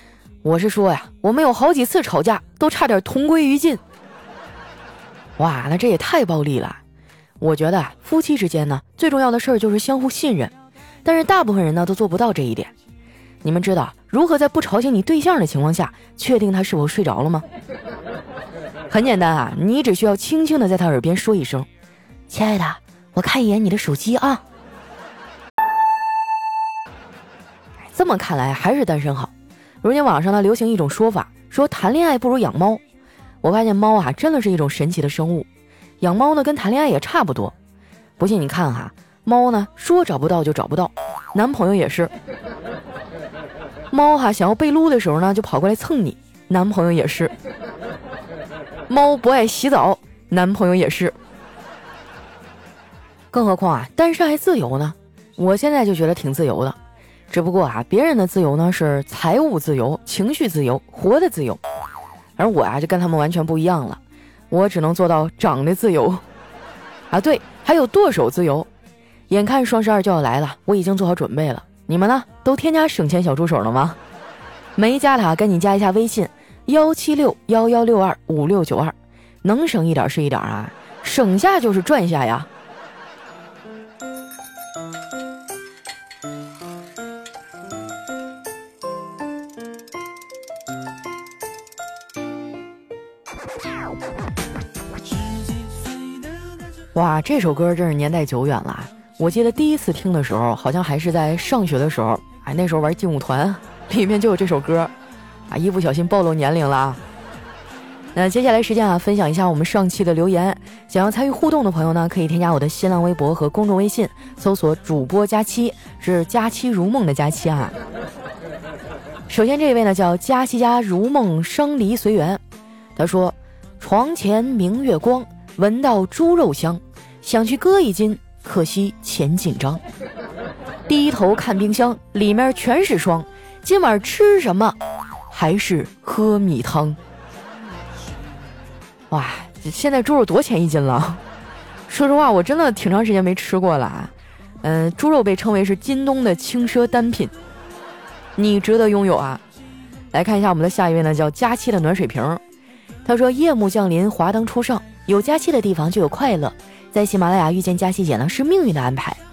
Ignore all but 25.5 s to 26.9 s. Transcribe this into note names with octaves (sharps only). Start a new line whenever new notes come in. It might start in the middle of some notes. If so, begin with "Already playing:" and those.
A5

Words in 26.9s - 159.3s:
这么看来还是单身好。如今网上呢流行一种说法，说谈恋爱不如养猫。我发现猫啊真的是一种神奇的生物。养猫呢，跟谈恋爱也差不多。不信你看哈，猫呢说找不到就找不到，男朋友也是。猫哈想要被撸的时候呢，就跑过来蹭你，男朋友也是。猫不爱洗澡，男朋友也是。更何况啊，单身还自由呢。我现在就觉得挺自由的，只不过啊，别人的自由呢是财务自由、情绪自由、活的自由，而我啊就跟他们完全不一样了。我只能做到长的自由，啊对，还有剁手自由。眼看双十二就要来了，我已经做好准备了。你们呢？都添加省钱小助手了吗？没加的赶紧加一下微信：幺七六幺幺六二五六九二，能省一点是一点啊，省下就是赚下呀。哇，这首歌真是年代久远了。我记得第一次听的时候，好像还是在上学的时候。哎，那时候玩劲舞团，里面就有这首歌。啊，一不小心暴露年龄了。那接下来时间啊，分享一下我们上期的留言。想要参与互动的朋友呢，可以添加我的新浪微博和公众微信，搜索“主播佳期”，是“佳期如梦”的佳期啊。首先这位呢叫“佳期家如梦生离随缘”，他说：“床前明月光，闻到猪肉香。”想去割一斤，可惜钱紧张。低头看冰箱，里面全是霜。今晚吃什么？还是喝米汤。哇，现在猪肉多钱一斤了？说实话，我真的挺长时间没吃过了啊。嗯，猪肉被称为是京东的轻奢单品，你值得拥有啊！来看一下我们的下一位呢，叫佳期的暖水瓶。他说：“夜幕降临，华灯初上，有佳期的地方就有快乐。”在喜马拉雅遇见佳期姐呢，是命运的安排。